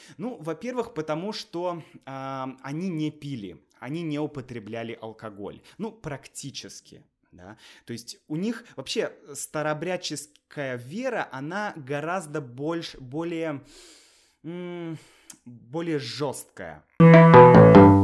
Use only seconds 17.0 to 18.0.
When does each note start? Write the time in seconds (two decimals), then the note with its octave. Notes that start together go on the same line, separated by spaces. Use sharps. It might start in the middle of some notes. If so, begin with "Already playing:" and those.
Already playing: E3
17.14 E4
17.34 B2
17.55 A1
17.75 G2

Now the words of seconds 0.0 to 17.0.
Ну, во-первых, потому что э, они не пили, они не употребляли алкоголь. Ну, практически да, то есть у них вообще старообрядческая вера, она гораздо больше, более, более жесткая,